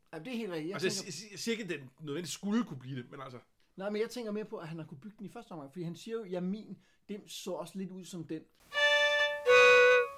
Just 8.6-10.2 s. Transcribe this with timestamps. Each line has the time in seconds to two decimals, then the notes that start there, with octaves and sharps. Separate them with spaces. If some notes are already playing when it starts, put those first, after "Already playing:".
8.73 D5 A5
9.46 B4 C#5 D#6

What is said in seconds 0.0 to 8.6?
Jamen, det er helt rigtigt. Jeg Altså, jeg, tænker, jeg, jeg siger ikke, at den nødvendigvis skulle kunne blive det, men altså... nej, men jeg tænker mere på, at han har kunne bygge den i første omgang, fordi han siger jo, at min dims så også lidt ud som den.